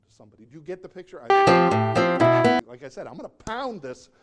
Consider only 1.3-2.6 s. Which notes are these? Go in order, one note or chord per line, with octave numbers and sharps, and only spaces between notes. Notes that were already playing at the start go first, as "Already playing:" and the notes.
Already playing: G4
F3 C4
A2
F3 C4
B2 E4
B3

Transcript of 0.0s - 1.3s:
to somebody. Do you get the picture? I,